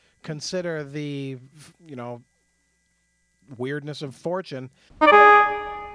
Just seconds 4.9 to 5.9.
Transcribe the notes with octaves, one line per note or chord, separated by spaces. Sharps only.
D#4
D5
G#4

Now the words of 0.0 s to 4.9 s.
consider the you know weirdness of fortune